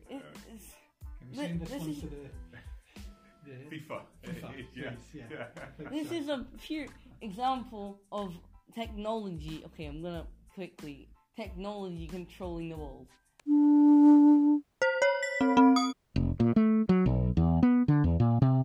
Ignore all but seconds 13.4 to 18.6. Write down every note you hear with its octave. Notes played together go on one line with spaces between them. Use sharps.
D4
C5
C#5
B6
C4
C4
D#6
F1
A#2
A3
F#3
B1
E2
B3
D3
E2
A#2
C3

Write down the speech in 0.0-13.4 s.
It, it's, Can we Th- send this, this one is- to the, the FIFA. FIFA, yeah. please, yeah. yeah. This is a pure example of technology. Okay, I'm gonna quickly technology controlling the world.